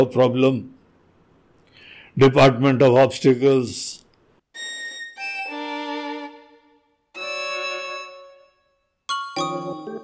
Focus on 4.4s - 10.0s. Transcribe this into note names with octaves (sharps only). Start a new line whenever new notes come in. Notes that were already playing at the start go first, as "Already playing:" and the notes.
A#6
G5 E7
D4 A#4
F#4 C#5 D5 E6
C#6 F6 F#7
D#3 F3 C#4 G5 C#6 D#6
A3 G4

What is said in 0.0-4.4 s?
of problem department of obstacles